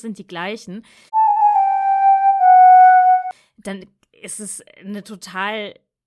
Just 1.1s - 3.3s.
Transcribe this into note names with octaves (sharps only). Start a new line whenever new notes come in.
A5
G#5
A5
G#5
G5
F#5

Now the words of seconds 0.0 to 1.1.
sind die gleichen,